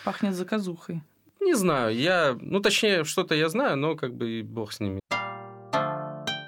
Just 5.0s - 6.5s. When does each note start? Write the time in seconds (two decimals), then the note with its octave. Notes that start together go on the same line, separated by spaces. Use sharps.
5.11 A#2 G3 F5
5.73 D3 F3 A3
6.27 G5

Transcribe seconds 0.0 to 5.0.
Пахнет заказухой. Не знаю, я, ну точнее, что-то я знаю, но как бы и бог с ними,